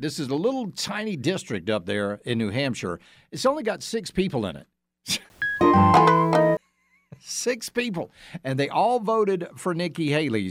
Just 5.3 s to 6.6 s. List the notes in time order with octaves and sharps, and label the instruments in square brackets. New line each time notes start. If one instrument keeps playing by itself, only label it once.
[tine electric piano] G#6
[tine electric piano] D4 F4 [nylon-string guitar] A#4 D#5 [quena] C6
[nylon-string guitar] G2 F3 A5 [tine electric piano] G5
[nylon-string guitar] E3 E4 A4 [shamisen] F4 F#5 G#5 [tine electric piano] B5
[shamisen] B4
[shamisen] A#3 D#4 [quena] D#5